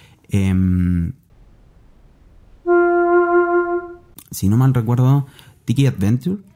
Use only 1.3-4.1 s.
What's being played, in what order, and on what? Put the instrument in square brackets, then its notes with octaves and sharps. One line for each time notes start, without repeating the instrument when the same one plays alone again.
[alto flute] F4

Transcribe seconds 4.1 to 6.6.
si no mal recuerdo Tiki Adventure